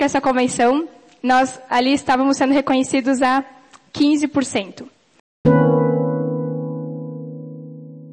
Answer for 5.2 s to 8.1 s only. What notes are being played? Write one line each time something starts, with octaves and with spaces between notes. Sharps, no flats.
D#3 A#3 C4 C#4 B4